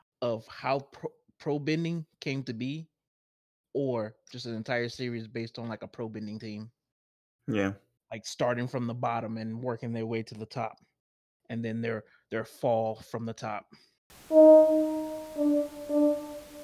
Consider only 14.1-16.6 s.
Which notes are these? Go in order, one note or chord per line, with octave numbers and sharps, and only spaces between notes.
D#4
D4
D4